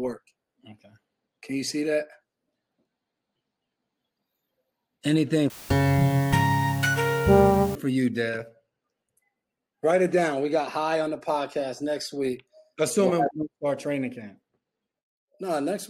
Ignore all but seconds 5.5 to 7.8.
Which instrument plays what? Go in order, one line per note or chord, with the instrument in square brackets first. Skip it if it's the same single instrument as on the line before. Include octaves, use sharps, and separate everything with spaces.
[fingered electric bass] F#2 [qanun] C#3
[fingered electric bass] C3 F3
[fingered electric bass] G#2 F3 [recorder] A#5
[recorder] F#6
A#4
[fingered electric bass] E2 C3 A3 [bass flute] G3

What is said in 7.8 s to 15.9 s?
for you, Dev. Write it down. We got high on the podcast next week. Assuming we start training camp. No, nah, next